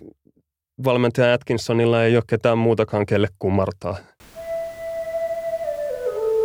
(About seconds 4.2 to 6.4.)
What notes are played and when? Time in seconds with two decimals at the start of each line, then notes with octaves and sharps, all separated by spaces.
4.36 E5
5.64 D5
5.90 B4
6.07 G#4
6.16 A4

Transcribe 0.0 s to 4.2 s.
valmentaja Atkinsonilla ei ole ketään muutakaan kelle kumartaa.